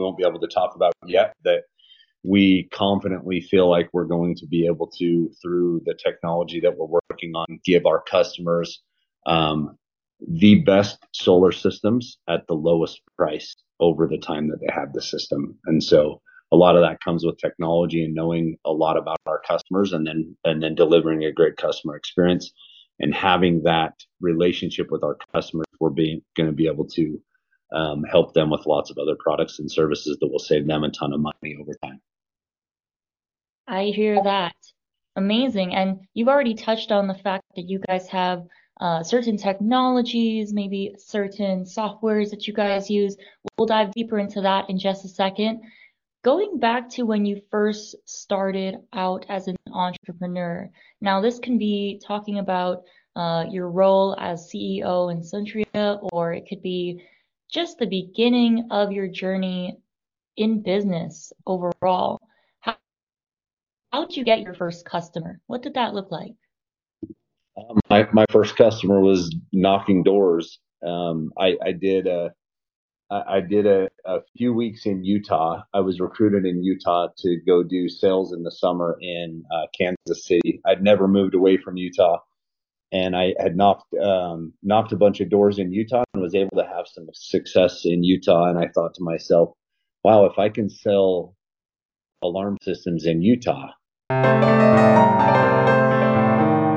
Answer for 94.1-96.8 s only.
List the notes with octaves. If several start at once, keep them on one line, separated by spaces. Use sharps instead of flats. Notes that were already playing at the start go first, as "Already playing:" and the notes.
Already playing: C3
A3 C5
D5
A3
D#5
A2 D#5
G3 A#5
C3 A5
D5
C5
C3 A#4
A3 C5
A3
D5
A2
D#3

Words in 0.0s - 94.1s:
won't be able to talk about yet that we confidently feel like we're going to be able to, through the technology that we're working on, give our customers um, the best solar systems at the lowest price over the time that they have the system. And so a lot of that comes with technology and knowing a lot about our customers and then and then delivering a great customer experience and having that relationship with our customers we're being going to be able to um, help them with lots of other products and services that will save them a ton of money over time I hear that. Amazing. And you've already touched on the fact that you guys have uh, certain technologies, maybe certain softwares that you guys use. We'll dive deeper into that in just a second. Going back to when you first started out as an entrepreneur, now this can be talking about uh, your role as CEO in Suntria, or it could be just the beginning of your journey in business overall. How did you get your first customer? What did that look like? Um, my my first customer was knocking doors. Um, I, I did a I did a, a few weeks in Utah. I was recruited in Utah to go do sales in the summer in uh, Kansas City. I'd never moved away from Utah, and I had knocked um, knocked a bunch of doors in Utah and was able to have some success in Utah. And I thought to myself, "Wow, if I can sell alarm systems in Utah,